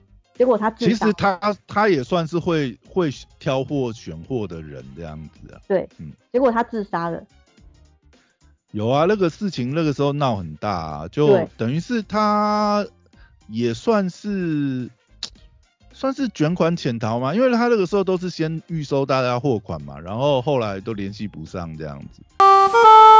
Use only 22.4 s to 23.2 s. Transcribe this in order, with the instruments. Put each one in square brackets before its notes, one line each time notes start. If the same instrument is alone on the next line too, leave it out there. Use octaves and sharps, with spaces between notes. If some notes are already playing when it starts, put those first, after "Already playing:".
Already playing: [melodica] G4
A#4
A4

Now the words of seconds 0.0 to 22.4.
结果他其实他他也算是会会挑货选货的人这样子啊。对，嗯。结果他自杀了。有啊，那个事情那个时候闹很大，啊，就等于是他。也算是算是卷款潜逃嘛，因为他那个时候都是先预收大家货款嘛，然后后来都联系不上这样子，